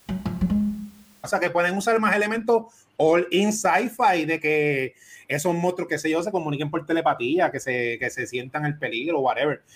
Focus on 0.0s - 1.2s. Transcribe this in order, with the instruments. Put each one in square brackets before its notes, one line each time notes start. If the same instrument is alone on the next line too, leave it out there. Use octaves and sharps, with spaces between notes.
[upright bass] F#3
F3
F#3
G#3